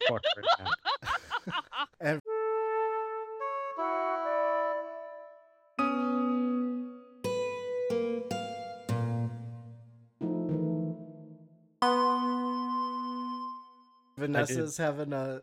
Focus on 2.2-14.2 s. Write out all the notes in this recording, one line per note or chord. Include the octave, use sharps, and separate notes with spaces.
A4
C#5
E4 F#4
D5
B3 C#4 D#6 D#7
B4
A#3
F5
A#2
F3 A3 D#4 E4
D#3 E3 A3
B3 C6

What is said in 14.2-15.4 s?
Vanessa's having a